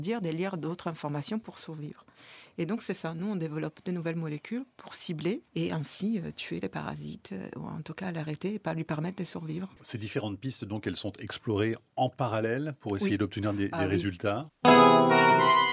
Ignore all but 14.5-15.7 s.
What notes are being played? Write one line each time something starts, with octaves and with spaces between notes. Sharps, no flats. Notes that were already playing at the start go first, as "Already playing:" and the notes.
C3 E3 B3 C4 E4 G#4
F#4 A#4
B3 B5 C6